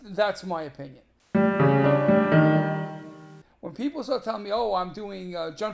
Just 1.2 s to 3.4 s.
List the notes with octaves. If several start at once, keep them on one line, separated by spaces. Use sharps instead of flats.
G3
C#3
D4
G3
D#3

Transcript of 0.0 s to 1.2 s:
that's my opinion.